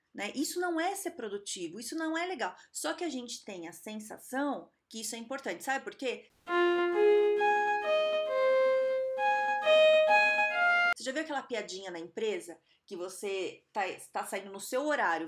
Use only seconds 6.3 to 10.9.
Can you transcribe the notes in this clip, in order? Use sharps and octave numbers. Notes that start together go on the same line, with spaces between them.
F4
G#4
G#5
D#5
C5
G#5
D#5
G#5
F5